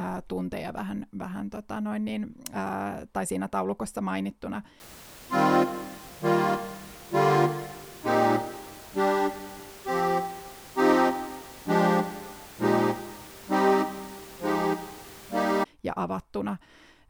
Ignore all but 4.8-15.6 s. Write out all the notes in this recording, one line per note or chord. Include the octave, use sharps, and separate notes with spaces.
D#3 G3 C4 F4
D#3 G3 A#3 F4
D3 G3 A#3 F4
A#2 G#3 C4 D#4 G4
G3 D4 G4
F3 C4 G4
F3 C4 D#4 G4
F3 G#3 D4 G4
A#2 F3 G#3 D#4 G4
G3 C4 D#4 G4
F3 G#3 D#4 G4
G3 A#3 D#4 G4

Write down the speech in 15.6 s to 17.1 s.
ja avattuna.